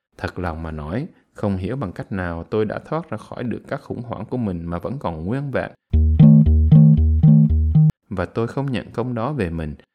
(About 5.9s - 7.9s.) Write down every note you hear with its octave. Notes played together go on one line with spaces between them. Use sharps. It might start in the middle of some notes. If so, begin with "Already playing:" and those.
D#2
D#3 A3
D#2
D#3 A3
D#2
D#3 A3
D#2
D#3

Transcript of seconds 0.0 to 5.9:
Thật lòng mà nói, không hiểu bằng cách nào tôi đã thoát ra khỏi được các khủng hoảng của mình mà vẫn còn nguyên vẹn,